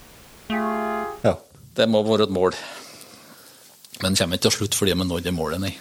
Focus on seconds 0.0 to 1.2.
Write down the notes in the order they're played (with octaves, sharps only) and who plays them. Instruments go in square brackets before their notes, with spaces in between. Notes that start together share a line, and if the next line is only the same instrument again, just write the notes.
[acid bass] A3 [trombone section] F4 G4 G#4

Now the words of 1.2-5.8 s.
Ja. Det må være et mål. Men kommer ikke til slutt fordi vi nådde målet, nei.